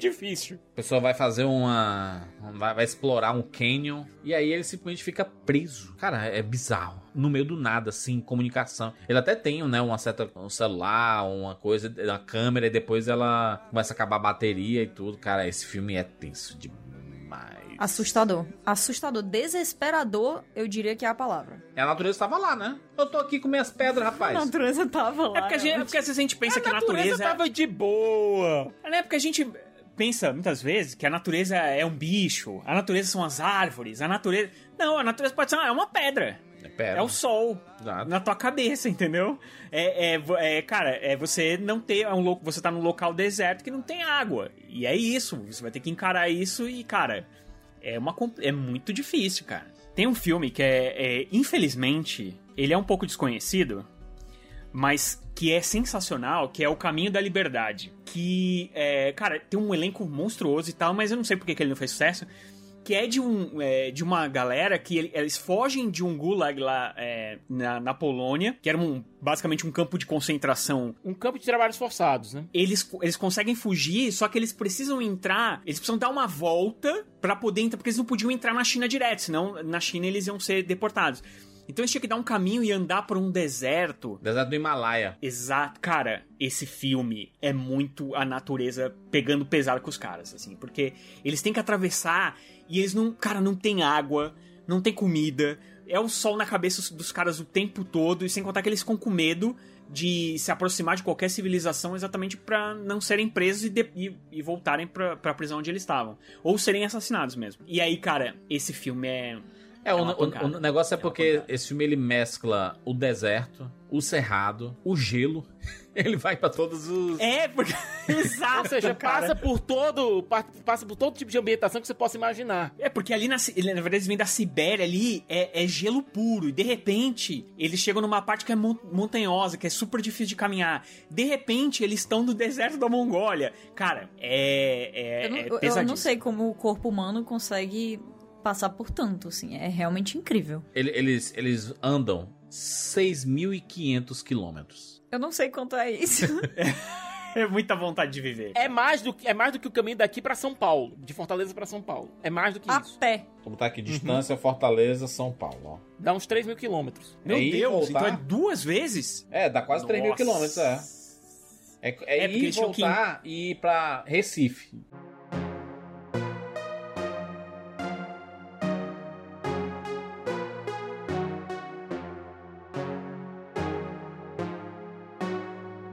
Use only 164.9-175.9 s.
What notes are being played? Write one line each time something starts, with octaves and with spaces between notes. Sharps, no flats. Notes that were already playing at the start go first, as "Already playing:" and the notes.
Already playing: C#3 F3
F2 C#3 F3
A#2 F3 B4
D#5
F#2 F3 D#5
F#2 F3 F5
F#2 D#3 F#3 D#5
F2 C#3 F#3 G#4
G#4
A#2 F3 B4
G#4
F#2 D#3 F#3 F#4
F#4
F2 F3
F#2 C#3 F#3
F2 D#3 F#3 G#4
G#2 F3
G#2 F#3 F#4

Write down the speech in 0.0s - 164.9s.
difícil. A pessoa vai fazer uma. Vai, vai explorar um canyon e aí ele simplesmente fica preso. Cara, é bizarro. No meio do nada, assim, comunicação. Ele até tem, né, uma certa. um celular, uma coisa, uma câmera, e depois ela começa a acabar a bateria e tudo. Cara, esse filme é tenso demais. Assustador. Assustador. Desesperador, eu diria que é a palavra. E a natureza estava lá, né? Eu tô aqui com minhas pedras, A rapaz. natureza tava lá. É porque, a gente, é porque às vezes a gente pensa que a natureza. tava de boa. É né, porque a gente pensa muitas vezes que a natureza é um bicho, a natureza são as árvores, a natureza. Não, a natureza pode ser uma, é uma pedra. É. É o sol Exato. na tua cabeça, entendeu? É, é, é, cara, é você não ter é um louco, você tá num local deserto que não tem água. E é isso, você vai ter que encarar isso e, cara, é uma é muito difícil, cara. Tem um filme que é, é infelizmente, ele é um pouco desconhecido, mas que é sensacional, que é O Caminho da Liberdade. Que, é, cara, tem um elenco monstruoso e tal, mas eu não sei porque que ele não fez sucesso. Que é de, um, é, de uma galera que ele- eles fogem de um gulag lá é, na, na Polônia, que era um, basicamente um campo de concentração. Um campo de trabalhos forçados, né? Eles, eles conseguem fugir, só que eles precisam entrar, eles precisam dar uma volta pra poder entrar, porque eles não podiam entrar na China direto, senão na China eles iam ser deportados. Então eles tinham que dar um caminho e andar por um deserto. Deserto do Himalaia. Exato. Cara, esse filme é muito a natureza pegando pesado com os caras, assim. Porque eles têm que atravessar e eles não. Cara, não tem água, não tem comida. É o sol na cabeça dos caras o tempo todo. E sem contar que eles ficam com medo de se aproximar de qualquer civilização exatamente pra não serem presos e, de- e- e voltarem pra, pra prisão onde eles estavam. Ou serem assassinados mesmo. E aí, cara, esse filme é. É, o, uma o- pancada. o negócio é É porque esse filme ele mescla o deserto, o cerrado, o gelo. Ele vai pra todos os. É, porque. Exato. Ou seja, cara. passa por todo. pa- Passa por todo tipo de ambientação que você possa imaginar. É, porque ali na, na verdade eles vêm da Sibéria ali, é, é gelo puro. E de repente, eles chegam numa parte que é mon- montanhosa, que é super difícil de caminhar. De repente, eles estão no deserto da Mongólia. Cara, é. é Eu não, é eu- não sei como o corpo humano consegue passar por tanto, assim. É realmente incrível. Ele- eles, eles andam 6.500 quilômetros. Eu não sei quanto é isso. É muita vontade de viver. É mais do, que- é mais do que o caminho daqui pra São Paulo. De Fortaleza pra São Paulo. É mais do que a isso. pé. Vamos botar aqui, distância Fortaleza, São Paulo, ó. Dá uns 3 mil quilômetros. Meu É Deus, voltar? então é duas vezes? É, dá quase 3 mil Nossa. quilômetros, é. É, é, É, ir e voltar e ir pra Recife.